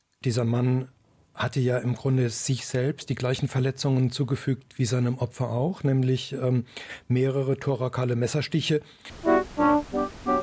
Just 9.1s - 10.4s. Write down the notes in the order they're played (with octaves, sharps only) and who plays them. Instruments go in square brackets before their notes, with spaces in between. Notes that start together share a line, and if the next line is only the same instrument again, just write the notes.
[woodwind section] G3 B3 F#4 [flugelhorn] E4
[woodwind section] A#2 G3 C#4 [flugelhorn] D4
[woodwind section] G3 B3 D4 G4
F#3 B3 D4 G4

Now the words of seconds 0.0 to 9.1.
Dieser Mann hatte ja im Grunde sich selbst die gleichen Verletzungen zugefügt wie seinem Opfer auch, nämlich ähm, mehrere thorakale Messerstiche,